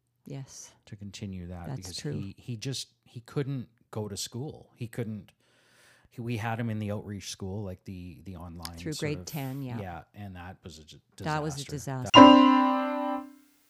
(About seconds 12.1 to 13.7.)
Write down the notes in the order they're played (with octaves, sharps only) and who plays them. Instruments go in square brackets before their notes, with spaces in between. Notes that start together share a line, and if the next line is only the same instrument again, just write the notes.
[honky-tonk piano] C4 D4 B5 C6 F7